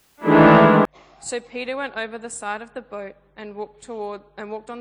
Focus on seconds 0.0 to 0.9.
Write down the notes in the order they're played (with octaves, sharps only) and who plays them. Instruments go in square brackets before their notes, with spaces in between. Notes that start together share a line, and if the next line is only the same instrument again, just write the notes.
[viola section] D#3 E3 G#3 A3 D4 E4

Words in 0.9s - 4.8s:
So Peter went over the side of the boat and walked, toward, and walked on